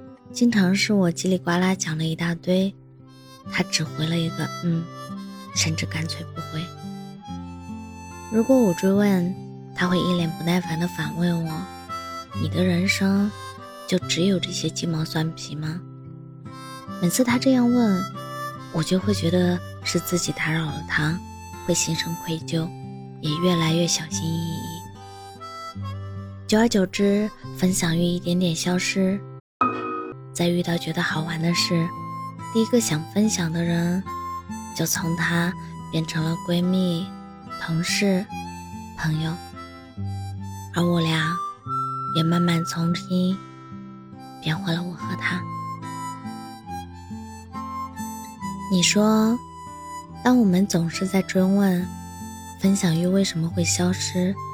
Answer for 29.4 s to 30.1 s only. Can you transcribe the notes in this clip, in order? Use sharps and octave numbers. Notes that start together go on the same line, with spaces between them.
D#4 F#4 A#4 D#6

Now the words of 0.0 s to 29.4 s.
经常是我叽里呱啦讲了一大堆，他只回了一个“嗯”，甚至干脆不回。如果我追问，他会一脸不耐烦地反问我。你的人生就只有这些鸡毛蒜皮吗？每次他这样问，我就会觉得是自己打扰了他，会心生愧疚，也越来越小心翼翼。久而久之，分享欲一点点消失。